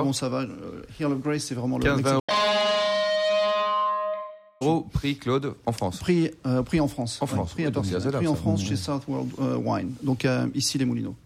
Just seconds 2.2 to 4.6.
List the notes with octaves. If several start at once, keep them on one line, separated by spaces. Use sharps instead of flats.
D#5 C6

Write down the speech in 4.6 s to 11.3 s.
euros, prix Claude en France. Prix, euh, prix en France. En France, prix, oui, à donc c'est prix en. France chez Southworld euh, Wine. Donc euh, ici les Moulineaux.